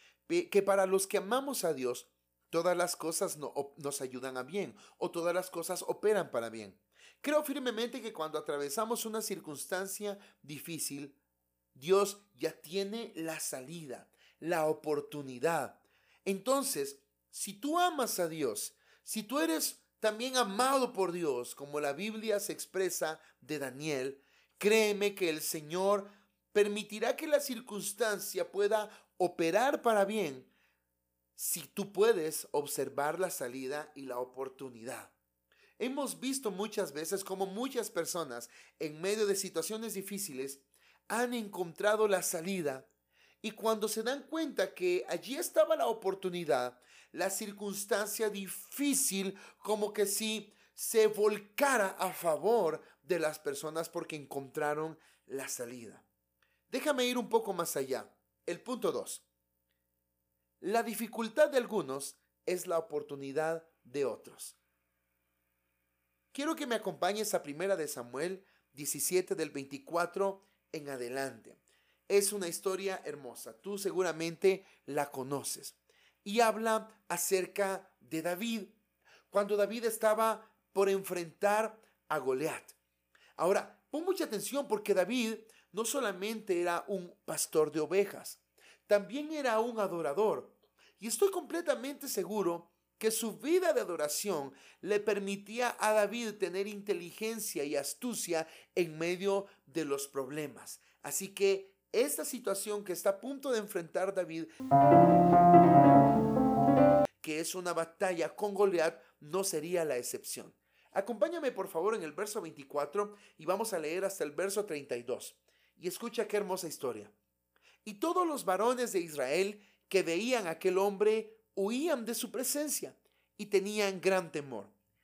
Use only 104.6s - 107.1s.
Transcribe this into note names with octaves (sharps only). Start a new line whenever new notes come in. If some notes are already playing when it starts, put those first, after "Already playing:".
Already playing: C4
C#3
D4
F3 E4
D#4
F3
F3
C#3 E4
D#4
C#3 D4
C#4
A3 C#4
A3
C4
C#3
C#4
C4 D4